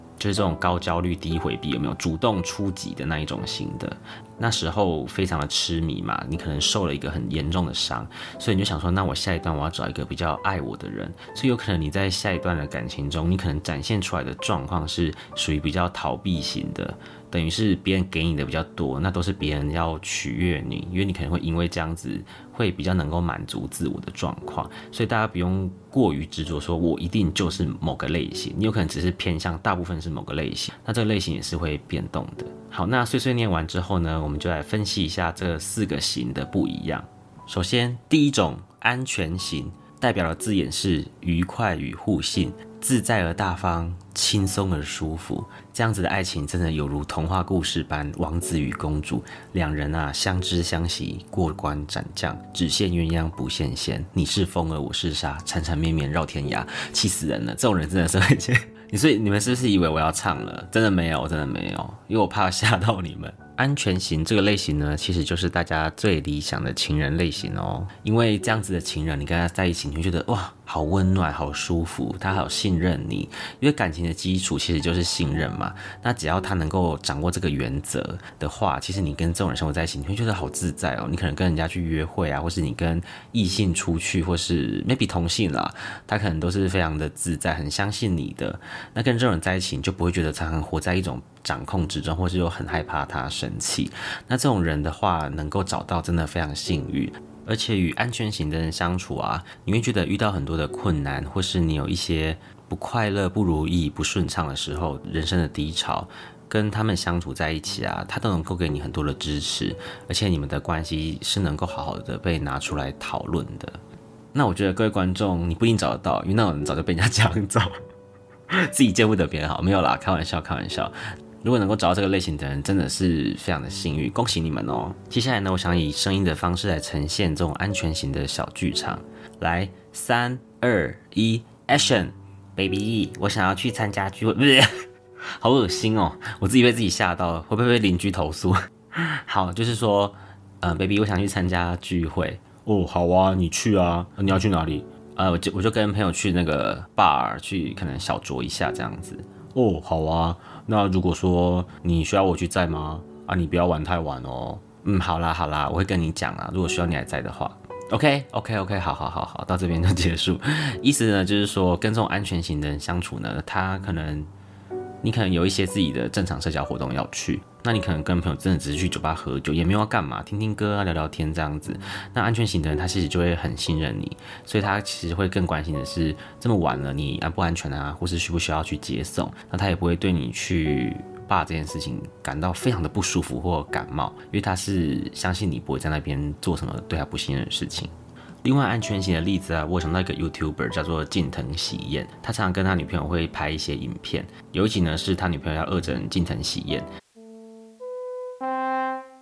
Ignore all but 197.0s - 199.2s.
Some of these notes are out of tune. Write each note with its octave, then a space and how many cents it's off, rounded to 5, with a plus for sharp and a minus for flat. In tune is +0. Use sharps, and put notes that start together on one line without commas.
A3 +25
B4 +25
C4 +0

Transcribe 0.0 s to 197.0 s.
就是这种高焦虑、低回避，有没有主动出击的那一种型的？那时候非常的痴迷嘛，你可能受了一个很严重的伤，所以你就想说，那我下一段我要找一个比较爱我的人，所以有可能你在下一段的感情中，你可能展现出来的状况是属于比较逃避型的。等于是别人给你的比较多，那都是别人要取悦你，因为你可能会因为这样子会比较能够满足自我的状况，所以大家不用过于执着，说我一定就是某个类型，你有可能只是偏向大部分是某个类型，那这个类型也是会变动的。好，那碎碎念完之后呢，我们就来分析一下这四个型的不一样。首先，第一种安全型代表的字眼是愉快与互信。自在而大方，轻松而舒服，这样子的爱情真的有如童话故事般，王子与公主两人啊相知相惜，过关斩将，只羡鸳鸯不羡仙。你是风儿，我是沙，缠缠绵绵绕天涯，气死人了！这种人真的是会切。你是你们是不是以为我要唱了？真的没有，真的没有，因为我怕吓到你们。安全型这个类型呢，其实就是大家最理想的情人类型哦。因为这样子的情人，你跟他在一起，你会觉得哇，好温暖，好舒服，他好信任你。因为感情的基础其实就是信任嘛。那只要他能够掌握这个原则的话，其实你跟这种人生活在一起，你会觉得好自在哦。你可能跟人家去约会啊，或是你跟 异性出去，或是 maybe 同性啦，他可能都是非常的自在，很相信你的。那跟这种人在一起，你就不会觉得常常活在一种。掌控之中，或是又很害怕他生气，那这种人的话，能够找到真的非常幸运。而且与安全型的人相处啊，你会觉得遇到很多的困难，或是你有一些不快乐、不如意、不顺畅的时候，人生的低潮，跟他们相处在一起啊，他都能够给你很多的支持，而且你们的关系是能够好好的被拿出来讨论的。那我觉得各位观众，你不一定找得到，因为那种人早就被人家抢走，自己见不得别人好，没有啦，开玩笑，开玩笑。如果能够找到这个类型的人，真的是非常的幸运，恭喜你们哦！接下来呢，我想以声音的方式来呈现这种安全型的小剧场。来，三二一，Action，Baby，我想要去参加聚会，不是，好恶心哦！我自己被自己吓到了，会不会被邻居投诉？好，就是说，呃，Baby，我想去参加聚会。哦，好啊，你去啊，你要去哪里？呃，我就我就跟朋友去那个 bar 去，可能小酌一下这样子。哦，好啊。那如果说你需要我去在吗？啊，你不要玩太晚哦。嗯，好啦好啦，我会跟你讲啊。如果需要你还在的话，OK OK OK，好好好好，到这边就结束。意思呢，就是说跟这种安全型的人相处呢，他可能你可能有一些自己的正常社交活动要去。那你可能跟朋友真的只是去酒吧喝酒，也没有要干嘛，听听歌啊，聊聊天这样子。那安全型的人，他其实就会很信任你，所以他其实会更关心的是这么晚了你安不安全啊，或是需不需要去接送。那他也不会对你去霸这件事情感到非常的不舒服或感冒，因为他是相信你不会在那边做什么对他不信任的事情。另外安全型的例子啊，我想到一个 YouTuber 叫做近藤喜彦，他常常跟他女朋友会拍一些影片。尤其呢，是他女朋友要恶整近藤喜彦，